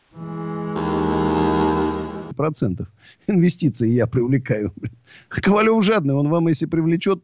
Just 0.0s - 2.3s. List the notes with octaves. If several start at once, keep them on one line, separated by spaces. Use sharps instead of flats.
E3 G#3
D#2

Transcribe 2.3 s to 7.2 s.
процентов. Инвестиции я привлекаю. Ковалев жадный. Он вам, если привлечет,